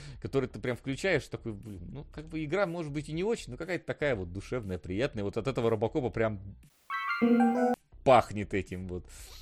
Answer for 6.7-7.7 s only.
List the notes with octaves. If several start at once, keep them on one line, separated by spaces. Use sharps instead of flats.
C#6 E6 G6 B6
D6 F6 C7
A#3 B3
G5
B4 E5 F#5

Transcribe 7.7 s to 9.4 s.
пахнет этим вот